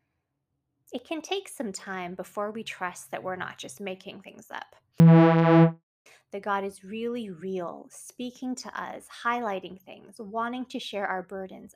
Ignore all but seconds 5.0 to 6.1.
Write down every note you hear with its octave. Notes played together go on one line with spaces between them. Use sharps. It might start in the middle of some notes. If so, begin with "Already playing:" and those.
Already playing: E3